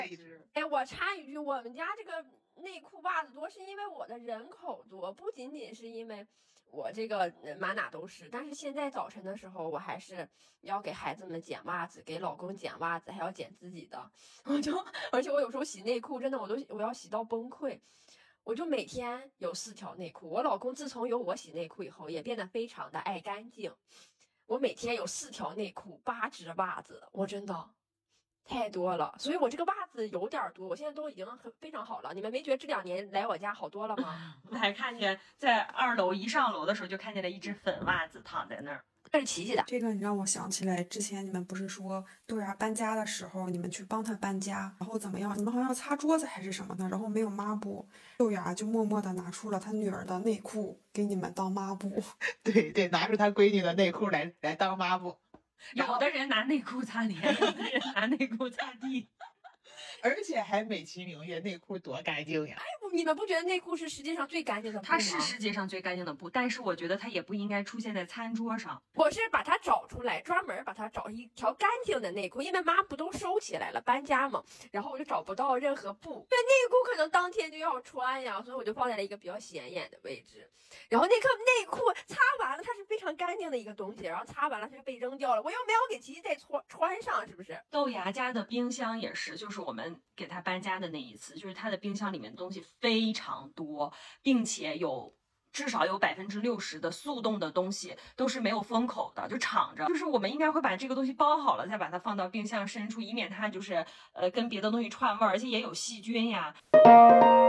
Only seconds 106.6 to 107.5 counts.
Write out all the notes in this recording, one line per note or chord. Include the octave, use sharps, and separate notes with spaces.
D#5
A#3
C5
A#5